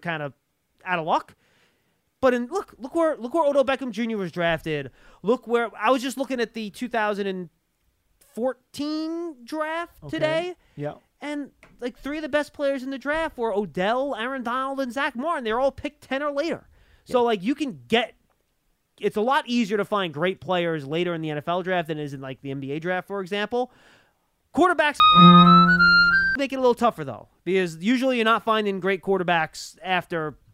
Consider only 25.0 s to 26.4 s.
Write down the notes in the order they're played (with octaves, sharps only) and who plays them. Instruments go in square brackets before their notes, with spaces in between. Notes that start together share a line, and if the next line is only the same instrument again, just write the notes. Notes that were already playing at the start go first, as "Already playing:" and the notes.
Already playing: [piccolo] D#6
[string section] F3
[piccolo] E6
F#6
F6
G6